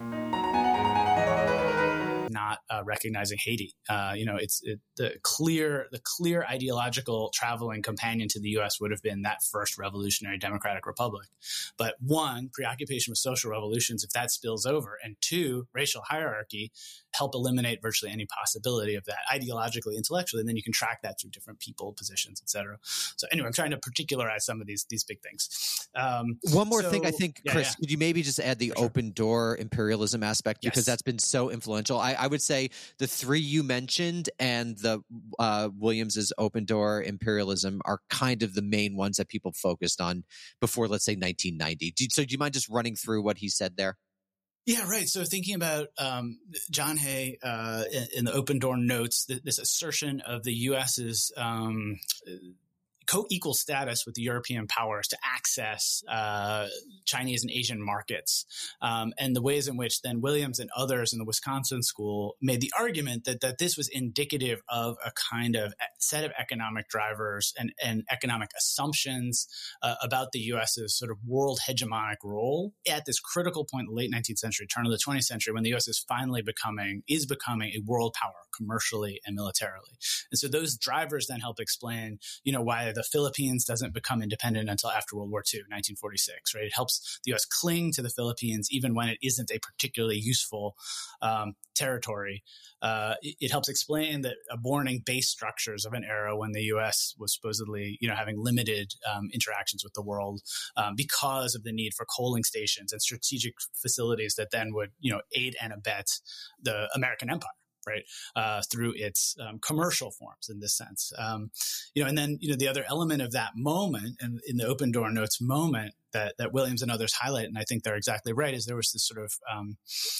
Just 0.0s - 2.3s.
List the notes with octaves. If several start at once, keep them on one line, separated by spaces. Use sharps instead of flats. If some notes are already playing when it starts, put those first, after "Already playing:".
Already playing: A#2
D#4
F#3 A#5
A#5
B3 G#5
F#5
G#2 A#5
A#5
G#2 G#5
F#5
E3 D#5
C#5
G#3 D#5
B4
D#3 B4
A#4
D#4 B4
F#3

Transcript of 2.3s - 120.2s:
not uh, recognizing Haiti. Uh, you know, it's it, the clear the clear ideological traveling companion to the U.S. would have been that first revolutionary democratic republic. But one, preoccupation with social revolutions, if that spills over, and two, racial hierarchy help eliminate virtually any possibility of that ideologically, intellectually, and then you can track that through different people, positions, etc. So anyway, I'm trying to particularize some of these these big things. Um, One more so, thing, I think, Chris, yeah, could you maybe just add the sure. open door imperialism aspect because that's been so influential. I, I, would say the three you mentioned and the uh, Williams's open door imperialism are kind of the main ones that people focused on before, let's say, 1990. Do, so, do you mind just running through what he said there? Yeah, right. So thinking about um, John Hay uh, in, in, the open door notes, this assertion of the U.S.'s um, co-equal status with the European powers to access uh, Chinese and Asian markets, um, and the ways in which then Williams and others in the Wisconsin school made the argument that that this was indicative of a kind of set of economic drivers and, and economic assumptions uh, about the U.S.'s sort of world hegemonic role at this critical point in the late 19th century, turn of the 20th century, when the U.S. is finally becoming is becoming a world power commercially and militarily, and so those drivers then help explain, you know, why the Philippines doesn't become independent until after World War II, 1946, right? It helps the U.S. cling to the Philippines even when it isn't a particularly useful um, territory. Uh, it, it, helps explain that aborting base structures of an era when the U.S. was supposedly, you know, having limited um, interactions with the world um, because of the need for coaling stations and strategic facilities that then would, you know, aid and abet the American empire right? Uh, through its um, commercial forms in this sense. Um, you know, and then, you know, the other element of that moment and in the open door notes moment that, that Williams and others highlight, and I think they're exactly right, is there was this sort of, um,